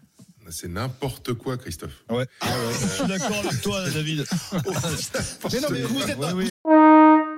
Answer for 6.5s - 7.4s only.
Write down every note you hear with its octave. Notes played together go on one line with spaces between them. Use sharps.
D#4